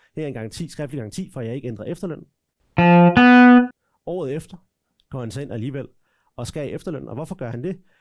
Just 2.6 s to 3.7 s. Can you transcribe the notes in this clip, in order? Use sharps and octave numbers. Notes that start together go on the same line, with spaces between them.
F3
B3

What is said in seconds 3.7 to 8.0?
Året efter går han så ind alligevel og skal efterløn. Og hvorfor gør han det?